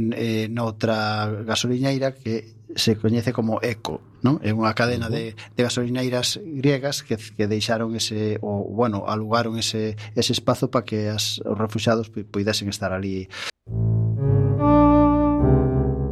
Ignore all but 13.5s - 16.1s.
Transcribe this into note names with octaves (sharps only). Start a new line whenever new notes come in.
A1
G#1 C#3
A#1 D4
C#2 C3
C#2